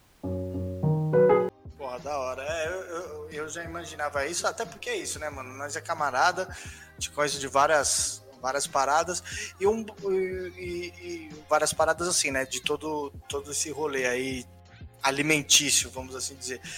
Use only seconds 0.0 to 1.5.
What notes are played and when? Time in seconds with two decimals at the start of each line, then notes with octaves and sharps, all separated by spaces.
0.23 F#2
0.54 F#2
0.83 D#3
1.13 F#3 B4
1.29 G#4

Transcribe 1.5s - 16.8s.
Porra, da hora. É, eu, eu, eu, já imaginava isso, até porque é isso, né, mano? Nós é camarada, de coisa de várias, várias paradas e, um, e, e, várias paradas assim, né? De todo, todo esse rolê aí alimentício, vamos assim dizer.